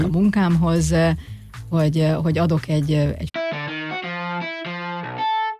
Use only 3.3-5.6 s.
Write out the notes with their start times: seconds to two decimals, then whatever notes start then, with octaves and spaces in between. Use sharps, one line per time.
3.36 E4
3.53 D3
3.68 D#3
3.91 F#4
4.04 F3
4.42 E4
4.66 F3
5.03 B1
5.18 A4